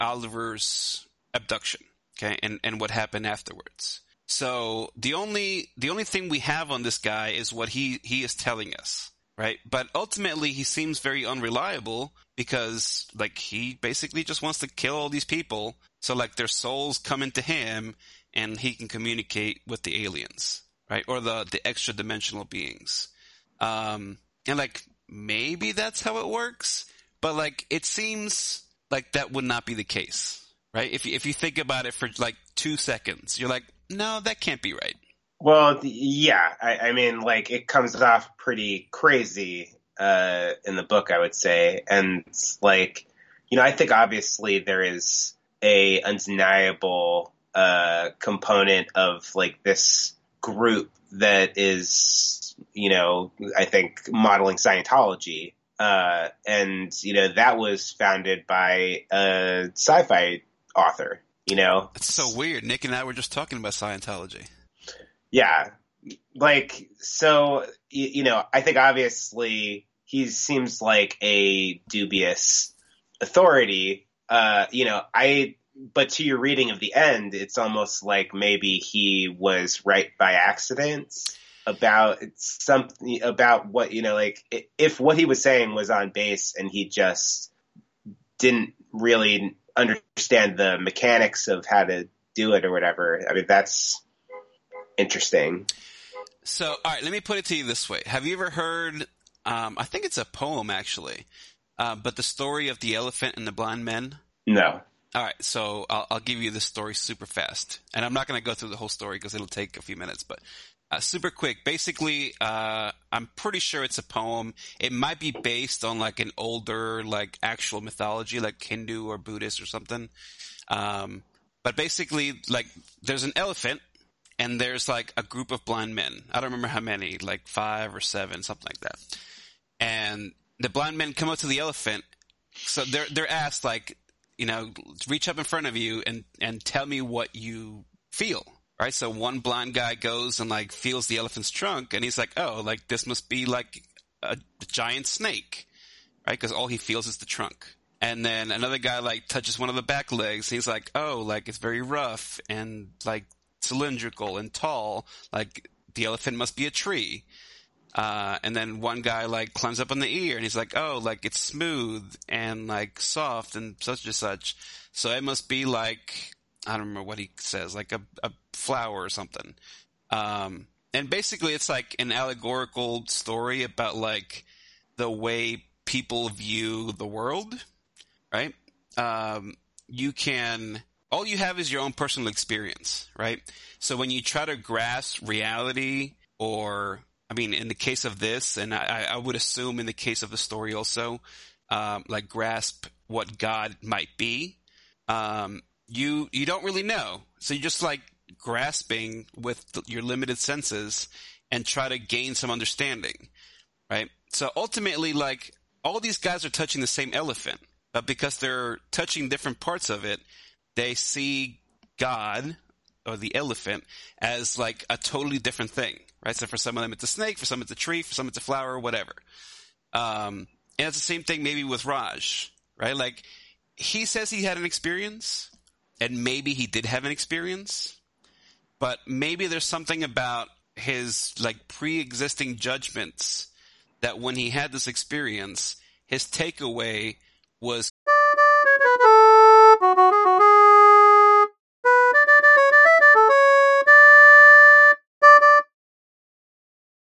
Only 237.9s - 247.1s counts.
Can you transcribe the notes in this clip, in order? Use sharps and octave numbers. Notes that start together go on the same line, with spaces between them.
D5
D5
C#5
C#5
B4
B4
A4
F#4
F#4
G#4
F#4
G#4
B4
D5
D5
D5
C#5
D5
E5
D5
A4
C#5
D5
D5
D5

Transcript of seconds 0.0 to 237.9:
Oliver's abduction, okay, and and what happened afterwards. So the only the only thing we have on this guy is what he he is telling us, right? But ultimately, he seems very unreliable because like he basically just wants to kill all these people, so like their souls come into him and he can communicate with the aliens, right, or the the extra dimensional beings. Um, and like maybe that's how it works but like, it seems like that would not be the case, right? If if you think about it for like two seconds, you're like, no, that can't be right. Well, yeah, I, I mean, like it comes off pretty crazy uh, in the book, I would say, and like, you know, I think obviously there is a undeniable uh, component of like this group that is, you know, I think modeling Scientology uh, and you know that was founded by a sci-fi author. You know, it's so weird. Nick and I were just talking about Scientology. Yeah, like so. You, you know, I think obviously he seems like a dubious authority. Uh, you know, I but to your reading of the end, it's almost like maybe he was right by accident about something about what you know like if what he was saying was on base and he just didn't really understand the mechanics of how to do it or whatever. I mean, that's interesting. So, all right, let me put it to you this way: Have you ever heard? Um, I think it's a poem actually, uh, but the story of the elephant and the blind men. No. All right, so I'll, I'll give you the story super fast, and I'm not going to go through the whole story because it'll take a few minutes, but uh, super quick. Basically, uh, I'm pretty sure it's a poem. It might be based on like an older, like actual mythology, like Hindu or Buddhist or something. Um, but basically, like there's an elephant and there's like a group of blind men. I don't remember how many, like five or seven, something like that. And the blind men come up to the elephant. So they're, they're asked like, you know, reach up in front of you and, and tell me what you feel. Right. So one blind guy goes and like feels the elephant's trunk and he's like, oh, like this must be like a giant snake. Right. Cause all he feels is the trunk. And then another guy like touches one of the back legs. And he's like, oh, like it's very rough and like cylindrical and tall. Like the elephant must be a tree. Uh, and then one guy like climbs up on the ear and he's like, oh, like it's smooth and like soft and such and such. So it must be like, I don't remember what he says, like a, a flower or something. Um, and basically it's like an allegorical story about like the way people view the world, right? Um, you can, all you have is your own personal experience, right? So when you try to grasp reality or I mean, in the case of this, and I, I would assume in the case of the story also, um, like grasp what God might be, um, you you don't really know. So you're just like grasping with your limited senses and try to gain some understanding, right? So ultimately, like all these guys are touching the same elephant, but because they're touching different parts of it, they see God or the elephant as like a totally different thing, right? So for some of them it's a snake, for some it's a tree, for some it's a flower, whatever. Um, and it's the same thing maybe with Raj, right? Like he says he had an experience and maybe he did have an experience, but maybe there's something about his like pre-existing judgments that when he had this experience, his takeaway was